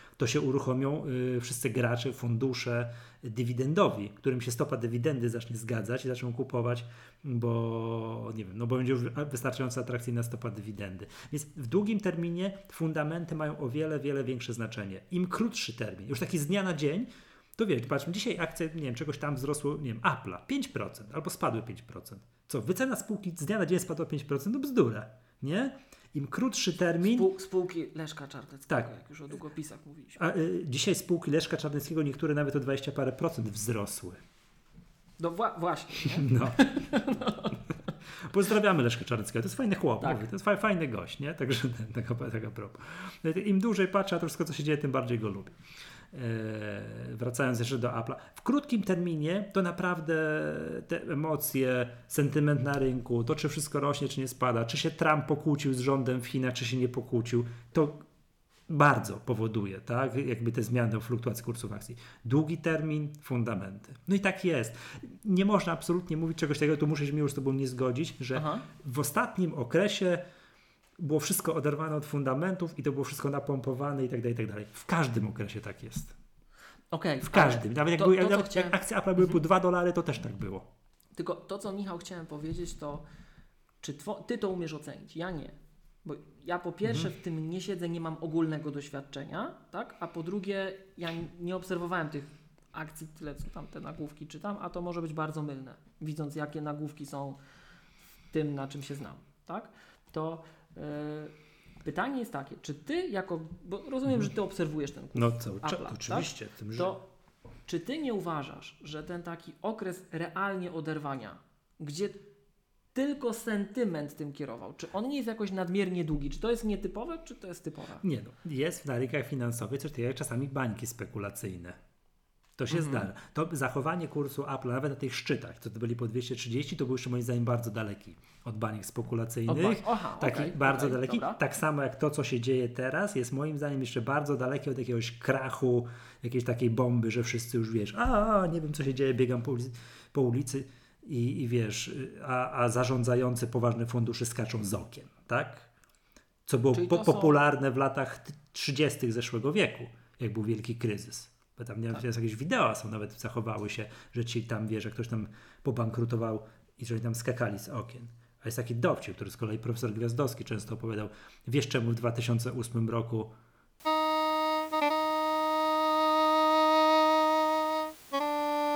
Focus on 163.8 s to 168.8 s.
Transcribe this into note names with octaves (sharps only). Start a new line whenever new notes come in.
D#4
D#4
D4
D#4
C#4
D4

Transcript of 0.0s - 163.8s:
to się uruchomią y, wszyscy gracze, fundusze dywidendowi, którym się stopa dywidendy zacznie zgadzać i zaczną kupować, bo nie wiem, no bo będzie już wystarczająco atrakcyjna stopa dywidendy. Więc w długim terminie fundamenty mają o wiele, wiele większe znaczenie. Im krótszy termin, już taki z dnia na dzień, To wiesz, patrz, dzisiaj akcje, nie wiem, czegoś tam wzrosło, nie wiem, Apple'a 5% albo spadły 5%. Co, wycena spółki z dnia na dzień spadła 5%? No bzdura, nie? Im krótszy termin... Spół, spółki Leszka Czarneckiego, Tak. jak już o długopisach mówiliśmy. A y, dzisiaj spółki Leszka Czarneckiego niektóre nawet o 20 parę procent wzrosły. No wła- właśnie, nie? No. Pozdrawiamy Leszka Czarneckiego. To jest fajny chłop, Tak. mówię, to jest fa- fajny gość, nie? Także taka, taka. No i Im dłużej patrzę na to wszystko, co się dzieje, tym bardziej go lubię. E, wracając jeszcze do Apple'a. W krótkim terminie to naprawdę te emocje, sentyment na rynku, to czy wszystko rośnie, czy nie spada, czy się Trump pokłócił z rządem w Chinach, czy się nie pokłócił, to bardzo powoduje, tak? Jakby te zmiany o fluktuacji kursów akcji. Długi termin, fundamenty. No i tak jest. Nie można absolutnie mówić czegoś takiego, tu muszę się już z Tobą nie zgodzić, że Aha. w ostatnim okresie było wszystko oderwane od fundamentów i to było wszystko napompowane i tak dalej, i tak dalej. W każdym okresie tak jest. Okej, W każdym. Nawet jak, to- były, to, nawet chciałem- jak akcje Apple były po 2 dolary, to też tak było. Tylko to, co Michał chciałem powiedzieć, to czy two, ty to umiesz ocenić? Ja nie. Bo ja po pierwsze Mhm. w tym nie siedzę, nie mam ogólnego doświadczenia, tak? A po drugie, ja nie obserwowałem tych akcji tyle, co tam te nagłówki czytam, a to może być bardzo mylne, widząc jakie nagłówki są w tym, na czym się znam, tak? To yy, pytanie jest takie, czy ty jako, bo rozumiem, że ty obserwujesz ten kurs, No cały czas, Apple'a, oczywiście. W tym życiu. to czy ty nie uważasz, że ten taki okres realnie oderwania, gdzie tylko sentyment tym kierował, czy on nie jest jakoś nadmiernie długi? Czy to jest nietypowe, czy to jest typowe? Nie no, jest na rynkach finansowych coś takiego jak czasami bańki spekulacyjne. To się Mhm. zdarza. To zachowanie kursu Apple nawet na tych szczytach, co to byli po 230, to był jeszcze moim zdaniem bardzo daleki od baniek spekulacyjnych. Od ba- aha, taki okej, bardzo okej, daleki. dobra. Tak samo jak to, co się dzieje teraz, jest moim zdaniem jeszcze bardzo daleki od jakiegoś krachu, jakiejś takiej bomby, że wszyscy już wiesz, a, nie wiem co się dzieje, biegam po ulicy, po ulicy i, i wiesz, a, a zarządzający poważne fundusze skaczą z okien, tak? Co było po, to są- popularne w latach t- 30. zeszłego wieku, jak był wielki kryzys. Bo tam nie wiem, Tak. teraz jakieś wideo są nawet zachowały się, że ci tam wiesz, że ktoś tam pobankrutował i że oni tam skakali z okien. A jest taki dowcip, który z kolei profesor Gwiazdowski często opowiadał. Wiesz czemu w 2008 roku